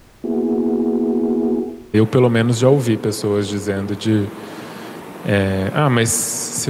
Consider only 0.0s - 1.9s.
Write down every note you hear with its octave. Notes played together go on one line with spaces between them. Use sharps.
A#3 B3 E4 F#4 G#4